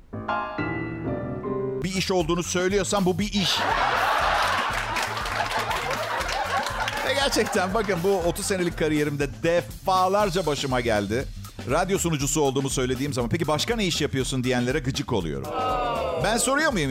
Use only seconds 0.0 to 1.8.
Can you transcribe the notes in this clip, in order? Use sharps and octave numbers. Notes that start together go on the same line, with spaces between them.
A1
D#5 G#5 A5 C6 D6 F6
A#1 D#2 E3 F6 B6 E7
E1 B1 C#3 D5
C3 G3 G#3 C6